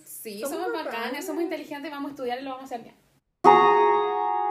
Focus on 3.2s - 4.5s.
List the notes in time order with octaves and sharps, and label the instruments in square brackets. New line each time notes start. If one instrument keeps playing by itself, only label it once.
[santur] F#4 G#4 A#5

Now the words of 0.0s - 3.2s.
Sí, somos, bacanes, somos inteligentes, vamos a estudiar y lo vamos a hacer bien.